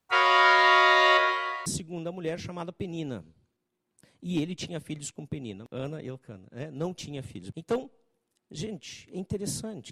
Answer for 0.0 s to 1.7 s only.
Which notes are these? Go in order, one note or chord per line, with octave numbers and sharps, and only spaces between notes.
F#4 A#4 C#5 D#5 F5 B5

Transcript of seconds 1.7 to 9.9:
segunda mulher chamada Penina. E ele tinha filhos com Penina, Ana e Eucana. Né? Não tinha filhos. Então, gente, é interessante